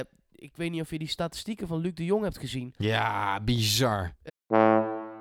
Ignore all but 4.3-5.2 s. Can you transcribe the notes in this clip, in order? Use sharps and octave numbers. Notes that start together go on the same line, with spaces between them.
A2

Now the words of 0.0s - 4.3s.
Ik weet niet of je die statistieken van Luc de Jong hebt gezien. Ja, bizar.